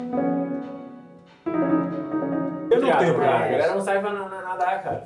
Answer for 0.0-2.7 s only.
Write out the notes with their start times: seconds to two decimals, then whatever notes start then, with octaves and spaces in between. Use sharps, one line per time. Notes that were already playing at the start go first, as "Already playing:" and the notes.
Already playing: B3
0.13 B3
0.17 C#4
1.46 E4
1.54 D#4
1.62 C#4
1.69 D#4
2.11 D#4
2.22 C#4
2.32 D#4